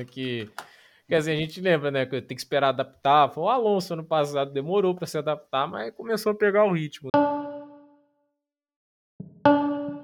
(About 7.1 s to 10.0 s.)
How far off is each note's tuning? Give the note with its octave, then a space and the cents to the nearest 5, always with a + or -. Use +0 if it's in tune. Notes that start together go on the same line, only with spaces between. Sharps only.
D4 -25
D4 -30